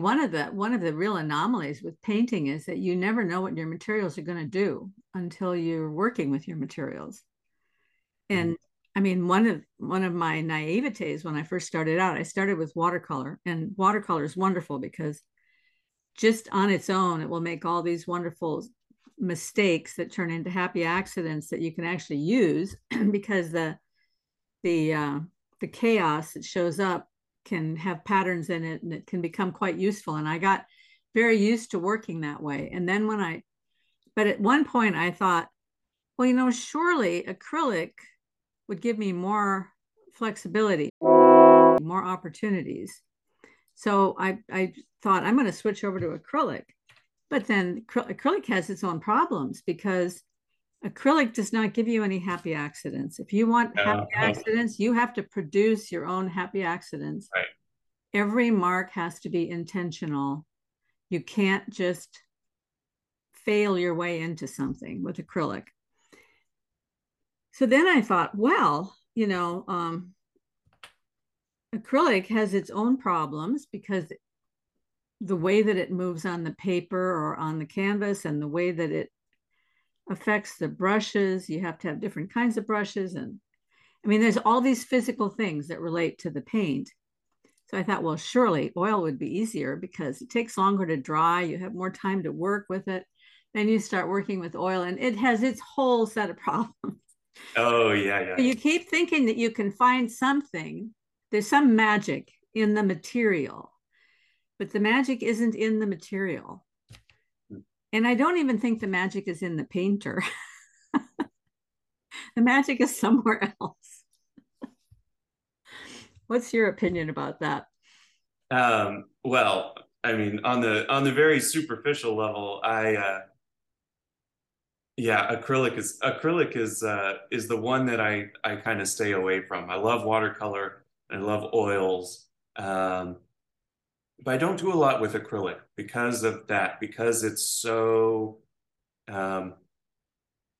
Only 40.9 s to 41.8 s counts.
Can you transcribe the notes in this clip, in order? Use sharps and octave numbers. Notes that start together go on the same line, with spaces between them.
E3 C4 E4 F#4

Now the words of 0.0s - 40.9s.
one of the one of the real anomalies with painting is that you never know what your materials are going to do until you're working with your materials. And mm-hmm. I mean, one of one of my naivetes when I first started out, I started with watercolor, and watercolor is wonderful because just on its own, it will make all these wonderful mistakes that turn into happy accidents that you can actually use because the the uh, the chaos that shows up can have patterns in it and it can become quite useful. And i got very used to working that way. And then when i but at one point i thought well you know surely acrylic would give me more flexibility